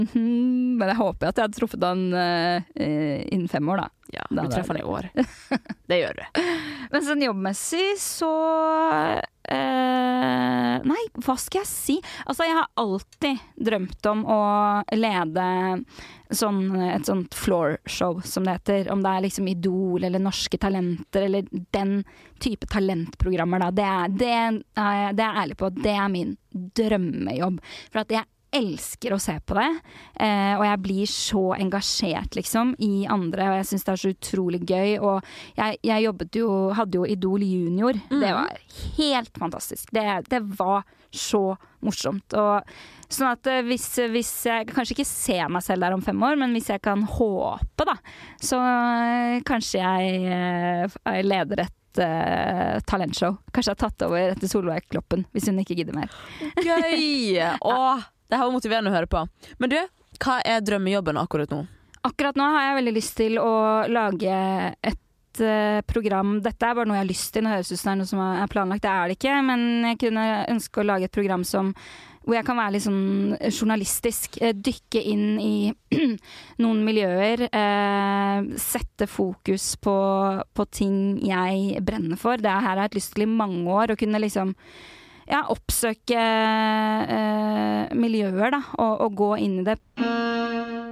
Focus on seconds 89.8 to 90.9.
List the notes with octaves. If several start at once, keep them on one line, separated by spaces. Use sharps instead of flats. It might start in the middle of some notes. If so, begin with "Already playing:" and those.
A#3